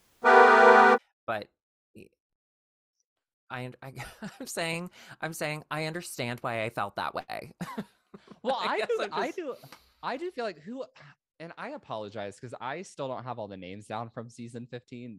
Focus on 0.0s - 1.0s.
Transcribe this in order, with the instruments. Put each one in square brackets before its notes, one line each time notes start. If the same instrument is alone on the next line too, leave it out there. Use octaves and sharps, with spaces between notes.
[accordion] A3 B3 G4 A#4 B4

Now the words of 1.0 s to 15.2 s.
But i, I i'm saying i'm saying i understand why i felt that way Well, I I, do. I'm I do. I do feel like who, and I apologize because I still don't have all the names down from season fifteen.